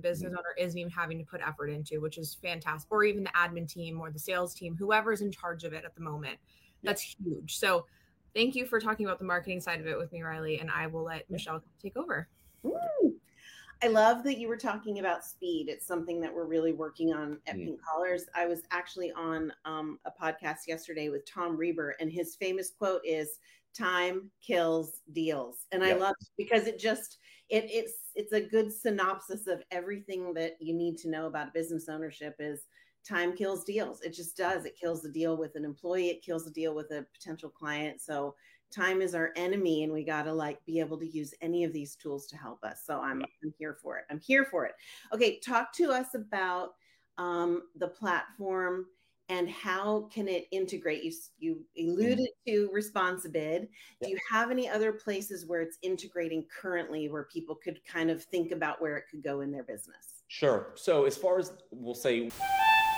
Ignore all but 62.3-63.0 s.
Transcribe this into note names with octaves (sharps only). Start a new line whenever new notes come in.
G5
G5
A5